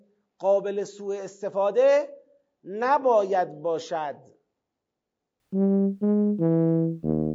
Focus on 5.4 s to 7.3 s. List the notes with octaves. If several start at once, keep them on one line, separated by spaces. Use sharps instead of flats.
G3
G#3
E3
D#2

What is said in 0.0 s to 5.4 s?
قابل سوء استفاده نباید باشد.